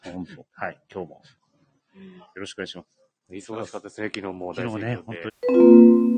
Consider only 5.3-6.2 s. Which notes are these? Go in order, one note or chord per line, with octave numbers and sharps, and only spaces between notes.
B4
C4
F4
A#3